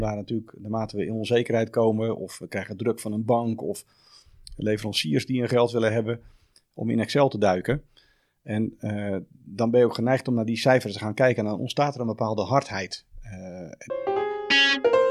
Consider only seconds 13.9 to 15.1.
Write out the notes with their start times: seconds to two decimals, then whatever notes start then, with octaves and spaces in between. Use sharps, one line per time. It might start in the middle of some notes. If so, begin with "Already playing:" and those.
Already playing: C5 C#5
14.07 G4
14.16 G#4
14.51 C#4
14.84 A#4
14.93 C5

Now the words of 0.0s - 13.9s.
daar natuurlijk, naarmate we in onzekerheid komen. Of we krijgen druk van een bank. Of leveranciers die hun geld willen hebben. Om in Excel te duiken. En eh, dan ben je ook geneigd om naar die cijfers te gaan kijken. En dan ontstaat er een bepaalde hardheid. Eh,